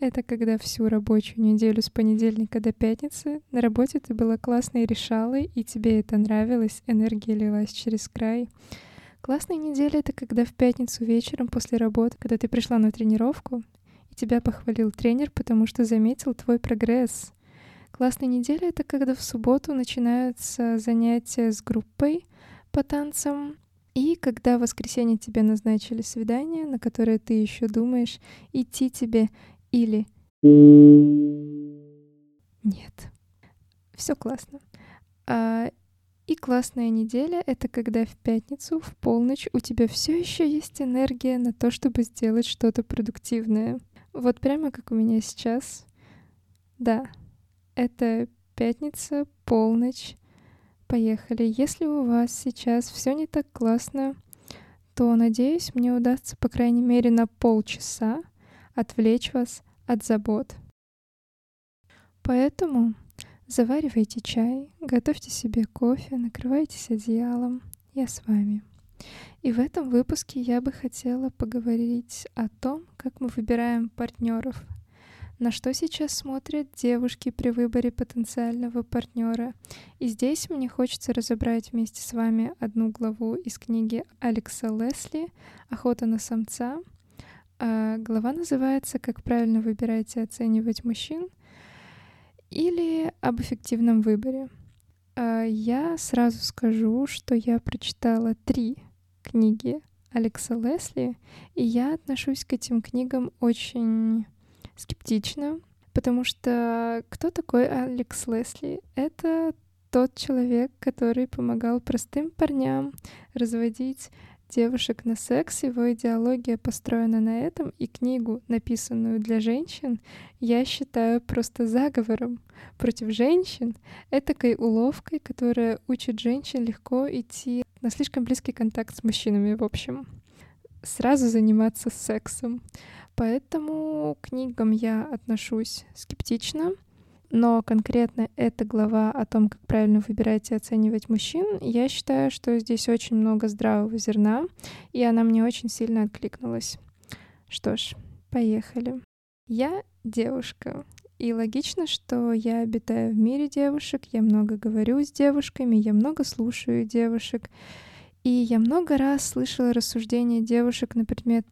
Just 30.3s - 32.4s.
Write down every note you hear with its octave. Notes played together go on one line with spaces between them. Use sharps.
D3